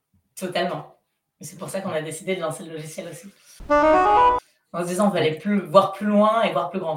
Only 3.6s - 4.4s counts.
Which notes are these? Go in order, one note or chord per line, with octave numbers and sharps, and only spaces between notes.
D4
D#4
F#4
G#4
B4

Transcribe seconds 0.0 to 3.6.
Totalement. C'est pour ça qu'on a décidé de lancer le logiciel aussi.